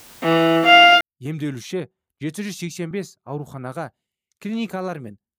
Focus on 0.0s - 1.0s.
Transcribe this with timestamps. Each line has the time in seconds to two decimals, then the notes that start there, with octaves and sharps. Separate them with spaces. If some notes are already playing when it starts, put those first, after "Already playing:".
0.23 E3
0.65 F5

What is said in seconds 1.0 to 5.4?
емделуші 785 ауруханаға клиникалар мен